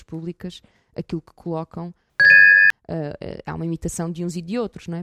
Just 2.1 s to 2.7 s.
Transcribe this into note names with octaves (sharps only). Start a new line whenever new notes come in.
G#6
A6
D#7